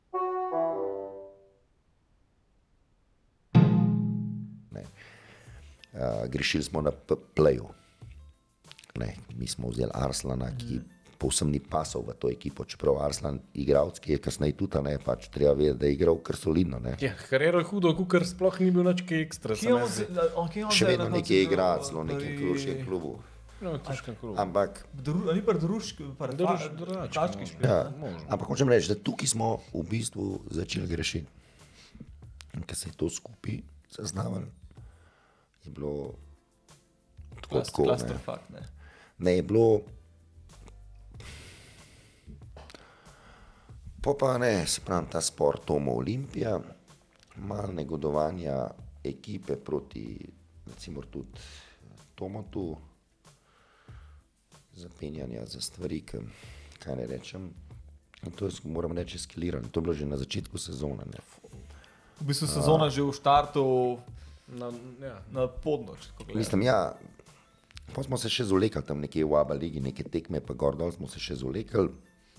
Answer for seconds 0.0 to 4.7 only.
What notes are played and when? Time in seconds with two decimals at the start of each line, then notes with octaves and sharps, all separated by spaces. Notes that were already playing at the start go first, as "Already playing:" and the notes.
0.13 F#4
0.51 E3
0.72 G2
3.55 A#2 D#3 F3 G#3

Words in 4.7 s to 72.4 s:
Ne. Uh, grešili smo na playu. Ne, mi smo vzeli Arslana, ki povsem ni pasal v to ekipo, čeprav Arslan, igralec, ki je kasneje tudi, ne, pač treba vedeti, da je igral kar solidno. Ne. Ja, kariero je hudo, ker sploh ni bil nič ekstra. on on- Še vedno nekje igra, igral? zelo v nekem kruškem klubu. No, v težkem klubu. Ampak Dru- a Ni pa družki, pa Druž- drugački, tački možno. špil. Ja, ampak hočem reči, da tukaj smo v bistvu začeli grešiti. In ker se je to skupaj zaznavalo, je bilo tako, tako ne. Clusterfuck, ne. ne je bilo. Po pa ne, se pravi, ta sport Tomo Olimpija, malo negodovanja ekipe proti, recimo tudi Tomotu, zapenjanja za stvari, ki, kaj ne rečem. In to je, moram reči, skilirano. To je bilo že na začetku sezone. Ne. V bistvu sezona že v štartu Na, ja. na podnoč. Mislim, ja, pa smo se še zolekali tam nekje v Abu Leiji, neke tekme, pa gor dol smo se še zolekali.